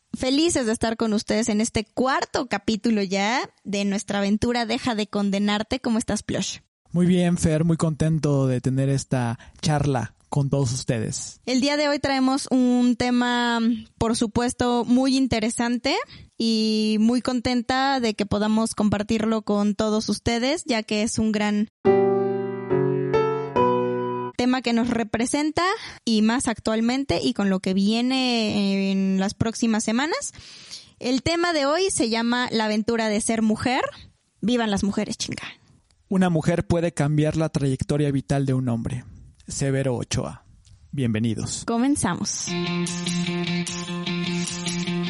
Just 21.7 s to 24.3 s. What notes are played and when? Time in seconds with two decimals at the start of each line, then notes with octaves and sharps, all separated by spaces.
21.85 B2 G3 G4
22.70 C#3 F#3
23.14 A4
23.56 B2 F#3 B4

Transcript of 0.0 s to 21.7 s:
felices de estar con ustedes en este cuarto capítulo ya de nuestra aventura Deja de condenarte. ¿Cómo estás, Plush? Muy bien, Fer, muy contento de tener esta charla con todos ustedes. El día de hoy traemos un tema, por supuesto, muy interesante y muy contenta de que podamos compartirlo con todos ustedes, ya que es un gran